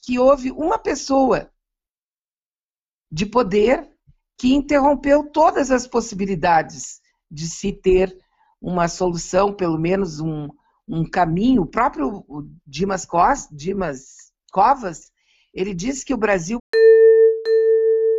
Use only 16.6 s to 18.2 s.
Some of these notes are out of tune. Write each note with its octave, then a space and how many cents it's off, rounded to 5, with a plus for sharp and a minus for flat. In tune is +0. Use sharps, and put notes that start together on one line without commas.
A4 +30
A4 +25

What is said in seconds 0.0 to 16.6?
que houve uma pessoa de poder que interrompeu todas as possibilidades de se ter uma solução, pelo menos um, um caminho. O próprio Dimas, Cos, Dimas Covas ele disse que o Brasil